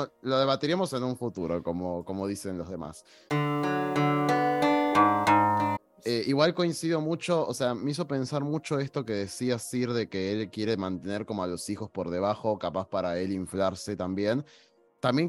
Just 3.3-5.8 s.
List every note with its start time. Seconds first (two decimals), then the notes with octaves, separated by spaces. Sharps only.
3.31 D3
3.63 F#3
3.96 D3
4.29 B3
4.62 D4
4.95 G#2
5.27 G#2
5.60 D4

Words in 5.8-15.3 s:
Eh, igual coincido mucho, o sea, me hizo pensar mucho esto que decía Sir de que él quiere mantener como a los hijos por debajo, capaz para él inflarse también. También